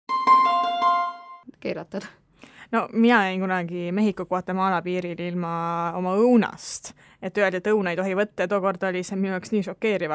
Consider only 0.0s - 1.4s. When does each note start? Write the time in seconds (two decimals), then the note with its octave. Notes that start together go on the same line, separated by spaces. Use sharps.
0.09 C6
0.27 C6
0.45 F5
0.63 F5
0.82 C6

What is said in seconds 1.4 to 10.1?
keelatud no mina jäin kunagi Mehhiko-Guatemala piiril ilma oma õunast, et öeldi, et õuna ei tohi võtta ja tookord oli see minu jaoks nii šokeeriv,